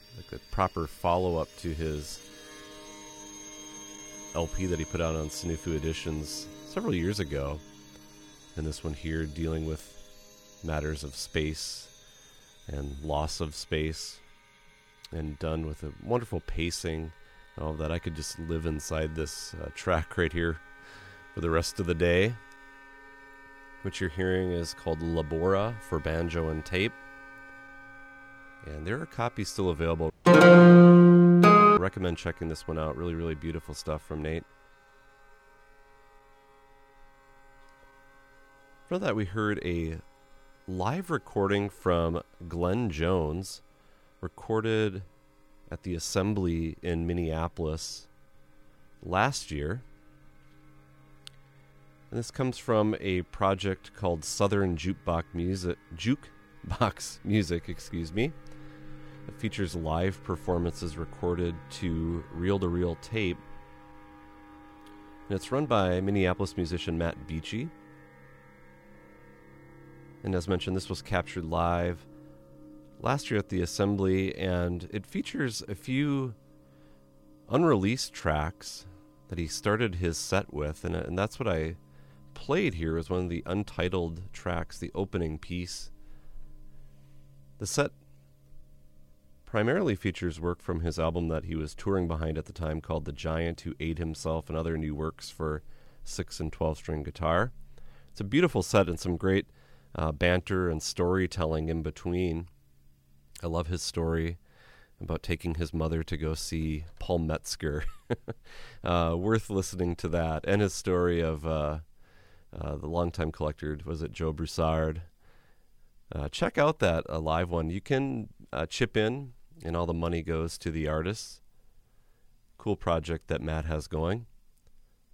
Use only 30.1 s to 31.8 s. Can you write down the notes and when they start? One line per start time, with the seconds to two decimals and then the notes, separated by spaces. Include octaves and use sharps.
30.26 F3
30.34 D#3
30.41 F3
31.43 G#3